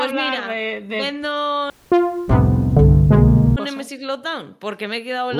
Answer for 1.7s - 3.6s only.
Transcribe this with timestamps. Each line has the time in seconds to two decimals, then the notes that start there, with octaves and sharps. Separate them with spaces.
1.92 F4
2.29 C2 F2 A2 C3 B3 D4
2.76 G1 C2 G2 D3
3.10 B1 B2 G#3 A#3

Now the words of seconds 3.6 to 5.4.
cosas. Nemesis Lockdown porque me he quedado el